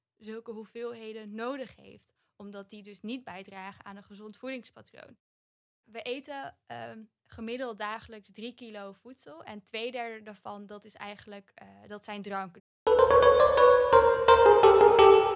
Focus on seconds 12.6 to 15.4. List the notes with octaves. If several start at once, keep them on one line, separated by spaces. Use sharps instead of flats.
A4 B4
A#4 C5
B4 C#5
B4 C#5
C5 D5
B4 C#5
A#4 C5
A#4 C5
G#4 A#4
G4 A4
G#4 A#4
G4 A4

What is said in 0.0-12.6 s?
zulke hoeveelheden nodig heeft, omdat die dus niet bijdragen aan een gezond voedingspatroon. We eten uh, gemiddeld dagelijks drie kilo voedsel. En twee derde daarvan dat is eigenlijk, uh, dat zijn dranken.